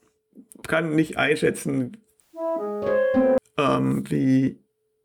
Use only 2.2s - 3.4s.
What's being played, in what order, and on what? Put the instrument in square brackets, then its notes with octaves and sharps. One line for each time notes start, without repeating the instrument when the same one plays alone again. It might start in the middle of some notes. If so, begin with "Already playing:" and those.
[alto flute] E4
G#3
[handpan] C5 C#5
[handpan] A3 B3 C4 [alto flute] G5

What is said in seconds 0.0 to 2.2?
kann nicht einschätzen,